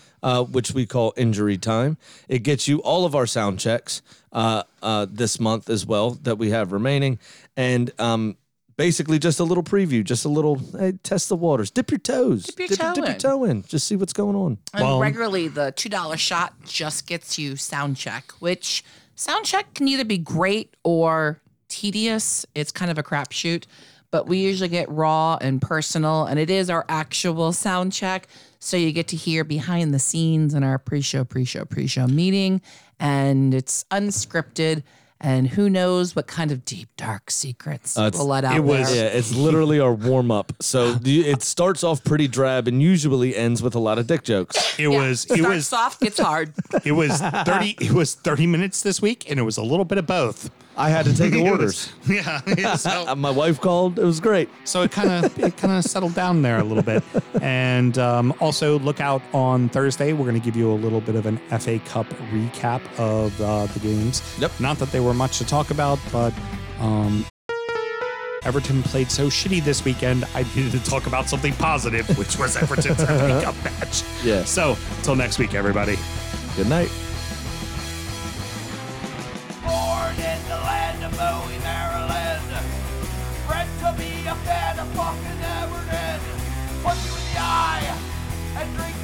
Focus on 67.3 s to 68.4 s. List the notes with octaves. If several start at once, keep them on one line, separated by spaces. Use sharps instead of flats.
A#4
A#4
A4
B4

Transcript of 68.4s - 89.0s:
Everton played so shitty this weekend. I needed to talk about something positive, which was Everton's FA Cup match. Yeah. So until next week, everybody. Good night. Born in the land of Bowie, Maryland of being a fan of fucking Everton. Punch you in the eye and drink